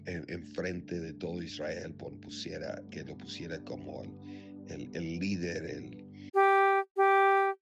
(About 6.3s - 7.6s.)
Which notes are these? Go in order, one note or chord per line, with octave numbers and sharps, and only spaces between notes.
G4
G4